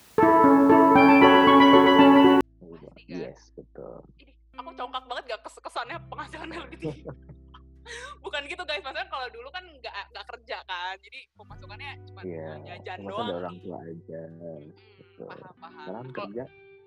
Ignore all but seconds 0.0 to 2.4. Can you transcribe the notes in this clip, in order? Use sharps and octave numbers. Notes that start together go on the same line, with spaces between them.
E4 A4
C#4
E4 A4
C#4 G5
A5
F#4 A4 C#5 B5
B5
C#4 C#6
B5
F#4 A4 C#5 C#6
B5
C#4 A5
B5
F#4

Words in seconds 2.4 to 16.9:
Pasti kan? yes betul. Ini aku congkak banget gak kes kesannya penghasilannya lebih tinggi bukan gitu guys. Maksudnya kalau dulu kan nggak nggak kerja kan. Jadi pemasukannya cuma Iya, jajan doang. ada orang tua aja. Mm-mm, betul. paham paham sekarang kerja